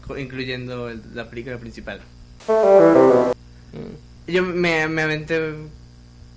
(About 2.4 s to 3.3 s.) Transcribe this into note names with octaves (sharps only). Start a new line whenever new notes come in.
A3
G3
E3
C3
B2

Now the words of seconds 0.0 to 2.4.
incluyendo el- la película principal.